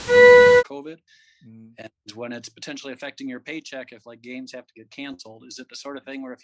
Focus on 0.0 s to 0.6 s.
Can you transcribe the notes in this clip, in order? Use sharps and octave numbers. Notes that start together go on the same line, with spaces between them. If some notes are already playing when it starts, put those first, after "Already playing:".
B4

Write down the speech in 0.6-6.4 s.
COVID. Mm. And when it's potentially affecting your paycheck, if like games have to get canceled, is it the sort of thing where if